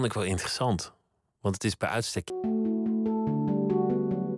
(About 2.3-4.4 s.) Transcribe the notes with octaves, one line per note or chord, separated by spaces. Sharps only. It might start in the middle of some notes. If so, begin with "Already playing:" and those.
Already playing: F#4
A3
E4
A3
A4
D3
G3
F#4
B3
F#3